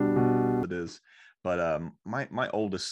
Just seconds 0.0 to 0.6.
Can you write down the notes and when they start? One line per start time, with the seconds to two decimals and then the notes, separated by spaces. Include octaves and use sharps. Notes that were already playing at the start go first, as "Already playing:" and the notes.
Already playing: B2 G3 D4
0.16 B2